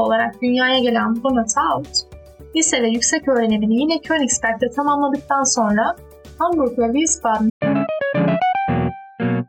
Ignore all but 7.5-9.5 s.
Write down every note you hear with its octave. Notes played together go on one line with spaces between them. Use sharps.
D3 F3 G#3 C#4 D5
E5
D#5
C#5
D3 F3 G#3 C#4 D5
E5
F#5
G5
E2 B2 F#3 A#3
B2 F#3 A#3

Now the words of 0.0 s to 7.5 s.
olarak dünyaya gelen Bruno Taut, lise ve yüksek öğrenimini yine Königsberg'de tamamladıktan sonra Hamburg ve Wiesbaden